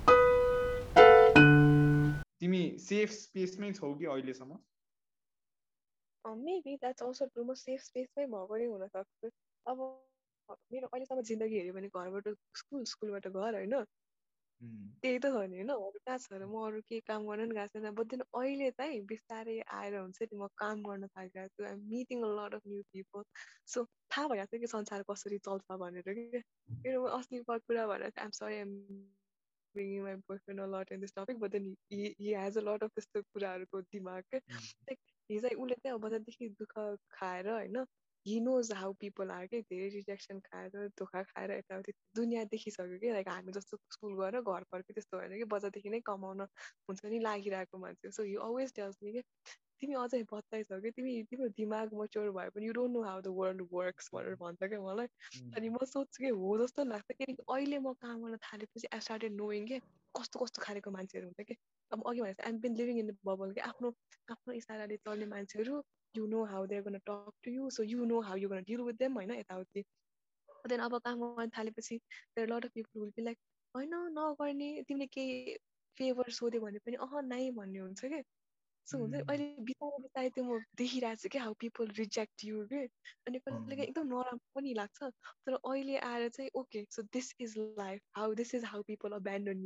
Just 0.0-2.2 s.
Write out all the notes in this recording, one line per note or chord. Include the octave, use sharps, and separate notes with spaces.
B4 D#6
A4 B4 F5 F#5
D3 F#6 D#7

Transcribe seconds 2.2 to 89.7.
तिमी safe स्पेसमै छौ कि अहिलेसम्म मेबी द्याट्स अल्सो ट्रु म सेफ स्पेसमै भएको नै हुनसक्छु अब मेरो अहिलेसम्म जिन्दगी हेऱ्यो भने घरबाट स्कुल स्कुलबाट घर होइन त्यही त हो नि होइन अरू कहाँ छ र म अरू केही काम गर्न पनि गएको छैन। बट अहिले चाहिँ बिस्तारै आएर हुन्छ नि म काम गर्न थालिरहेको छु। I'm meeting lot of new people so थाहा भइरहेको छ कि संसार कसरी चल्छ भनेर कि? मेरो अस्ति कुरा भनेर I'm sorry I'm bringing my boyfriend a lot in this topic, but then he, he has a lot of त्यस्तो कुराहरूको दिमाग। हिजो उसले चाहिँ अब बजारदेखि दुःख खाएर होइन he knows how people are के धेरै रिजेक्सन खाएर धोका खाएर यताउति दुनियाँ देखिसक्यो कि लाइक हामी जस्तो स्कुल गएर घर फर्के त्यस्तो होइन कि बजारदेखि नै कमाउन हुन्छ नि लागिरहेको मान्छे so he always tells me कि तिमी अझै छौ कि तिमी तिम्रो दिमाग मच्योर भए पनि you don't know how the world works भनेर भन्छ क्या मलाई। अनि म सोध्छु कि हो जस्तो लाग्छ किनकि अहिले म काम गर्न थालेपछि आई स्टार्टेड नोइङ के कस्तो कस्तो खालेको मान्छेहरू हुन्छ कि अब अघि भनेको I'm been living in the bubble कि आफ्नो आफ्नो इसाराले चल्ने मान्छेहरू you know how they're going to talk to you so you know how you're going to deal with them होइन यताउति देन अब काम गर्न थालेपछि there lot of people will be like होइन नगर्ने तिमीले केही फेभर सोध्यो भने पनि अह नाइ भन्ने हुन्छ कि सो हुन्छ अहिले बिताएर बिताए त्यो म देखिरहेको छु क्या हाउ पिपल रिजेक्ट यु के अनि कहिले एकदम नराम्रो पनि लाग्छ तर अहिले आएर चाहिँ okay so this is life how this is how people abandon